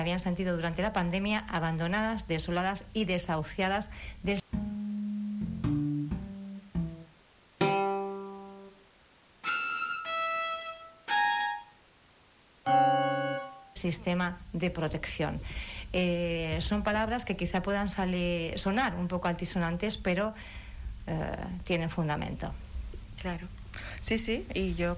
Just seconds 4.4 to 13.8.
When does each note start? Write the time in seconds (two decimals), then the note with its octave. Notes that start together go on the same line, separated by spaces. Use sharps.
4.53 G#3
5.41 F1
5.64 D3
6.11 G3
6.75 E3
7.61 G3
9.44 E6 F6
10.05 E5
11.08 G#5 A#5
12.66 C#3 C4 D4 C#5 G5 C#6 F#6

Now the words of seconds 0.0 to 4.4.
habían sentido durante la pandemia abandonadas, desoladas y desahuciadas del